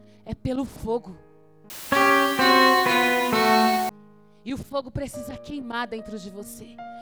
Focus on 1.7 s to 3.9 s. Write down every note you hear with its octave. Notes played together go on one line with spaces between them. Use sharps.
C#4 G4 C#5
C4 F#4 C5
B3 F4 B4
A3 F#4 A4